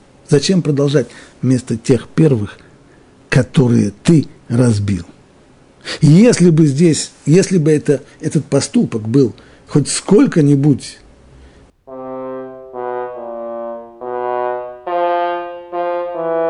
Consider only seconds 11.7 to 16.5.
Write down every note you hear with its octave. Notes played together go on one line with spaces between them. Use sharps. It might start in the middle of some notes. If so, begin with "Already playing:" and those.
C3
B2
A#2
B2
F3
F3
E3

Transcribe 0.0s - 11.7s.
Зачем продолжать вместо тех первых, которые ты разбил? Если бы здесь, если бы это, этот поступок был хоть сколько-нибудь